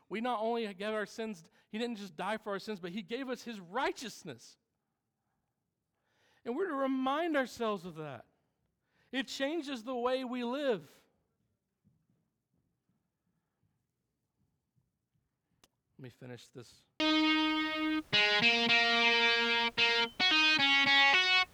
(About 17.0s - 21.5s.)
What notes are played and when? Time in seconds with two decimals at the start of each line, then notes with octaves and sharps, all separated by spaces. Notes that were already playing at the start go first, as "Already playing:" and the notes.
Already playing: D#4
18.14 G#3
18.42 A#3
18.69 A#3
19.78 A#3
20.21 F#4
20.31 D#4
20.60 C#4
20.87 C#4
21.14 F#4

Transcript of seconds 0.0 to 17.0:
We not only get our sins, He didn't just die for our sins, but He gave us His righteousness. And we're to remind ourselves of that. It changes the way we live. Let me finish this